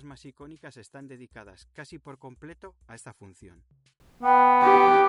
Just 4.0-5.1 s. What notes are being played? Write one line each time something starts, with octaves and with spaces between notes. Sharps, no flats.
B3 G5
G4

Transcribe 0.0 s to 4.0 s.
más icónicas están dedicadas casi por completo a esta función.